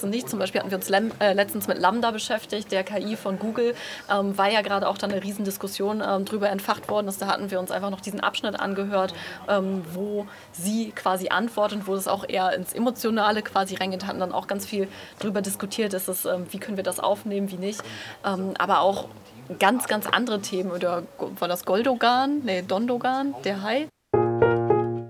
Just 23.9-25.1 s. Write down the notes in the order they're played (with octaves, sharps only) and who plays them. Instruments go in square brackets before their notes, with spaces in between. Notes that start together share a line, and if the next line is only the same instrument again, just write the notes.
[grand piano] A#2 G#4
A#2 A#4
A#2 G#4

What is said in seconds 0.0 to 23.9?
so nicht. Zum Beispiel hatten wir uns äh, letztens mit Lambda beschäftigt, der KI von Google, ähm, war ja gerade auch dann eine Riesendiskussion ähm, drüber entfacht worden ist. Da hatten wir uns einfach noch diesen Abschnitt angehört, ähm, wo sie quasi antwortet, wo es auch eher ins Emotionale quasi reingeht, hatten dann auch ganz viel drüber diskutiert, ist es, ähm, wie können wir das aufnehmen, wie nicht. Ähm, aber auch ganz, ganz andere Themen. Oder war das Goldogan? Nee, Dondogan, der Hai,